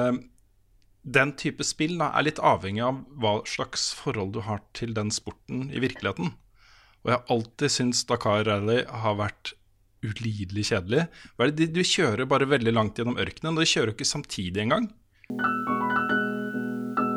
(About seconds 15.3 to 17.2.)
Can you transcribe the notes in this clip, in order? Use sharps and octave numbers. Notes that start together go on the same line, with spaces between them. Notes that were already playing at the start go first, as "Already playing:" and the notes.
Already playing: B2 G#3
F#6
E6
B2 G#3 C#6
B5
F#6
E6
B2 G#3 F#6
B2 G#3
B2 G#3 E6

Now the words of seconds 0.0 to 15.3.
den type spill da, er litt avhengig av hva slags forhold du har til den sporten i virkeligheten. Og jeg har alltid syntes Dakar Rally har vært ulidelig kjedelig. De- du kjører bare veldig langt gjennom ørkenen, og de kjører ikke samtidig engang.